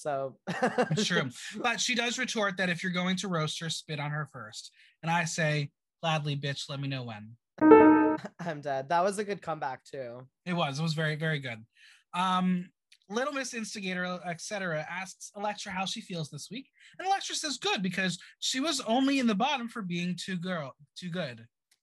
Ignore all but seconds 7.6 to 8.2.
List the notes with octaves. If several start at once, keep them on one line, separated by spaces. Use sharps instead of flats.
D#4
A4
D#4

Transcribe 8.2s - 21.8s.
I'm dead. That was a good comeback too. It was. It was very, very good. Um, Little Miss Instigator, etc., asks Electra how she feels this week, and Electra says good because she was only in the bottom for being too girl, too good.